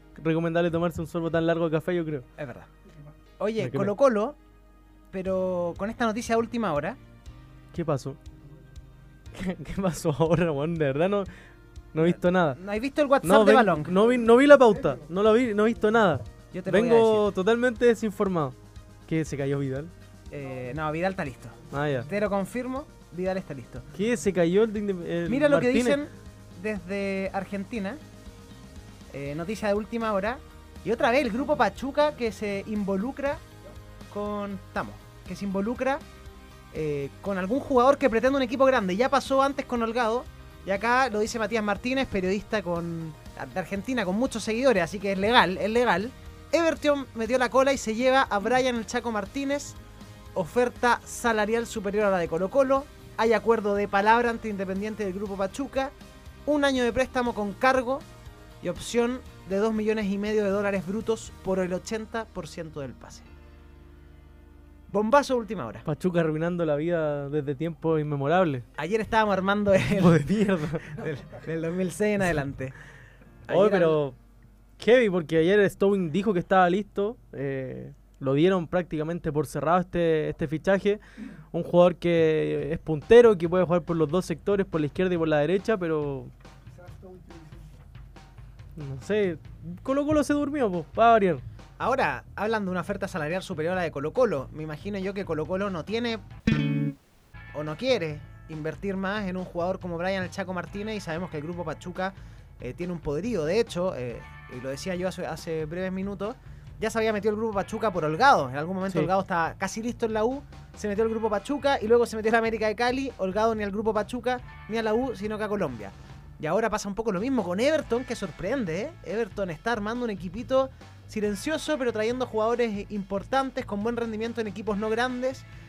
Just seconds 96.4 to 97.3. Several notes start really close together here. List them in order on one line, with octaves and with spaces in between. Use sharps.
A3 D3 A#3 C#4